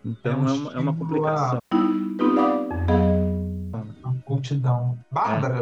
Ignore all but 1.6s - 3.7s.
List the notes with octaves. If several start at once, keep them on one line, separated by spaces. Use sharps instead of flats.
G3 B3 D#4 E4
B3 C4 D#4 F4 G4 B4
D5 F5 F#5 B5 D6 D#6
F2
F#3 B3 G#4 D#5 F5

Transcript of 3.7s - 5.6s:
A, né? a multidão. Bárbara, é.